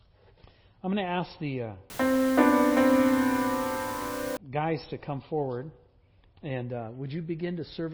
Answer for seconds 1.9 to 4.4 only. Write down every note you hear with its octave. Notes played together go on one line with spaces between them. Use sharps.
C4
B3 D4
C4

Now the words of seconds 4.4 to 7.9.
guys to come forward. And uh, would you begin to serve